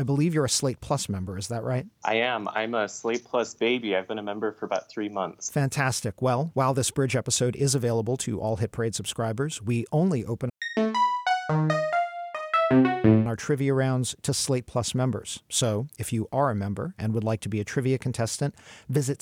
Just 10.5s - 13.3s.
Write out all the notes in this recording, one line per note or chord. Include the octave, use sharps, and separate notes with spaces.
A#6
A3
B5
F#5
D#3
D#5
F5
D#5
E5
C3
F#4
A2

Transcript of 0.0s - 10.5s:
I believe you're a Slate Plus member. Is that right? I am. I'm a Slate Plus baby. I've been a member for about three months. Fantastic. Well, while this Bridge episode is available to all Hit Parade subscribers, we only open